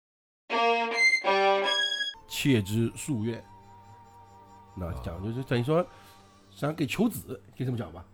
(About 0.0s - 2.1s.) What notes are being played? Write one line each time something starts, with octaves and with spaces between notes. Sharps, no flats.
A#3
C7
G3
G#6